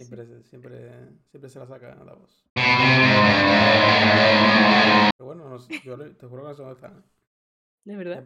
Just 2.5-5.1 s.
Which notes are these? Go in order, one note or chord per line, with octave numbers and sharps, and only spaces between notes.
B2
C3
G#2
G2
G#2
A2
G#2
A2
G#2
A2
G#2
A2
G#2
A2
G#2